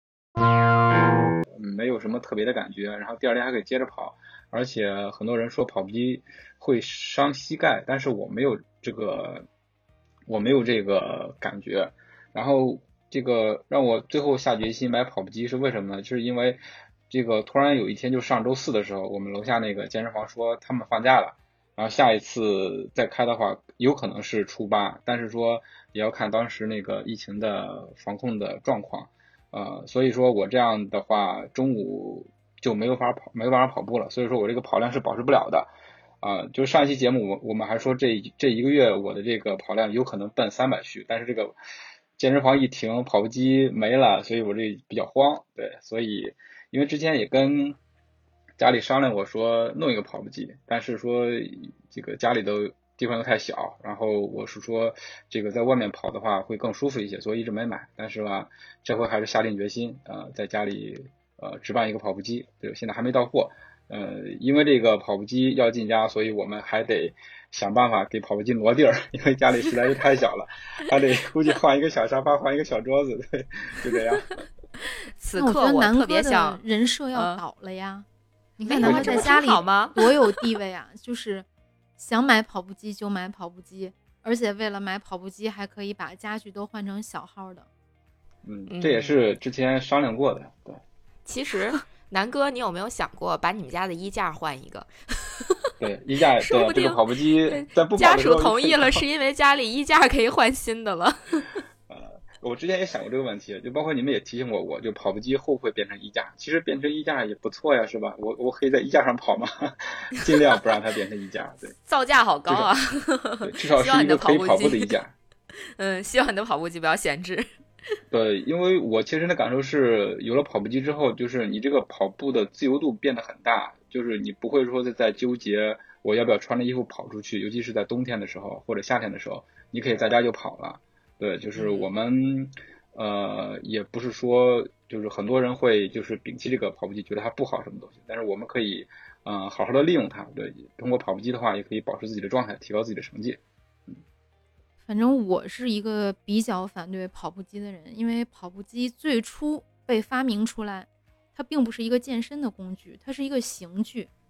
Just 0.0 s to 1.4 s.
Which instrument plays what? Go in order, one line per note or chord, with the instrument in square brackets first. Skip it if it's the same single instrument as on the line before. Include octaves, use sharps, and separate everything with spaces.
[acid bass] A#2 [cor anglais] F4
[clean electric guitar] E2